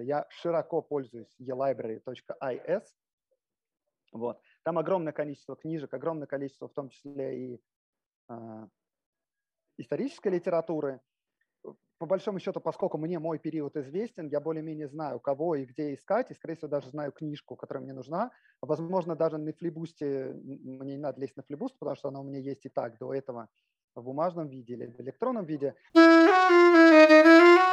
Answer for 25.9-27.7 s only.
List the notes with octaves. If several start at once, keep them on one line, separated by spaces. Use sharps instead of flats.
E4
G#4
F#4
F4
F4
E4
D#4
D#4
E4
F4
F#4